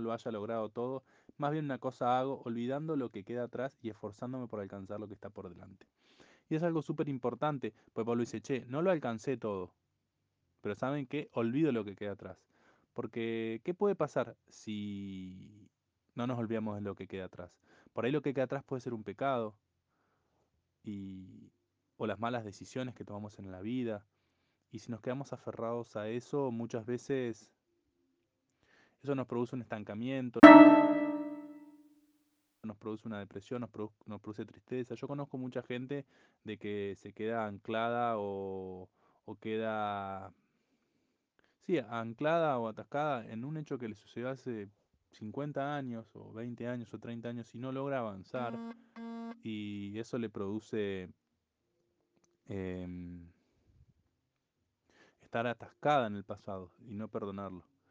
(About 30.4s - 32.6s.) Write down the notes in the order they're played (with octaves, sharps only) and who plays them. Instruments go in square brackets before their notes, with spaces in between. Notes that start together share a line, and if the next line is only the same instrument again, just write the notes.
[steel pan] D4 D#4 E5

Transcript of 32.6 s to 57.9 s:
nos produce una depresión, nos, produ nos produce tristeza. Yo conozco mucha gente de que se queda anclada o, o queda, sí, anclada o atascada en un hecho que le sucedió hace 50 años o 20 años o 30 años y no logra avanzar y eso le produce eh, estar atascada en el pasado y no perdonarlo.